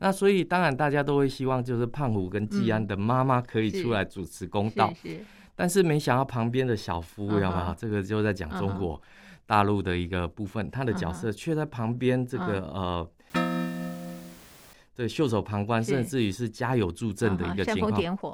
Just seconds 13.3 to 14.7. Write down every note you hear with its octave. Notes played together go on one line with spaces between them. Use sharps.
F3 B3 E4 C5 D#5 F5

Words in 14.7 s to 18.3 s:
这个袖手旁观，甚至于是加油助阵的一个情况。